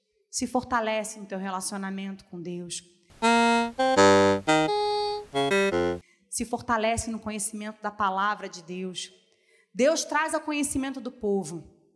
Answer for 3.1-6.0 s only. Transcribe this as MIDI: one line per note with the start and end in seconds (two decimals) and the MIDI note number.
3.23 3.66 58
3.79 3.95 60
3.97 4.34 43
4.48 4.66 51
4.68 5.18 68
5.35 5.47 49
5.51 5.69 55
5.71 5.93 41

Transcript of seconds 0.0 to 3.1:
Se fortalece no teu relacionamento com Deus,